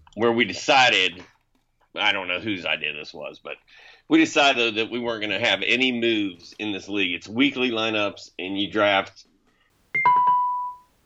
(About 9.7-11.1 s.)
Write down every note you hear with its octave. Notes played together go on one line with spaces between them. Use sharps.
C7
B5
B5
B5